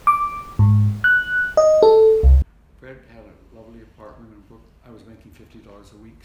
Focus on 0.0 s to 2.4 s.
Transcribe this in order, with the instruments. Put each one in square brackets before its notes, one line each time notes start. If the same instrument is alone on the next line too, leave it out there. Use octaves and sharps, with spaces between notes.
[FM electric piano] D6
G#2
F#6
D#5
A4
C2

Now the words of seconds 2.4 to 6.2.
Fred had a lovely apartment in Brook. I was making fifty dollars a week,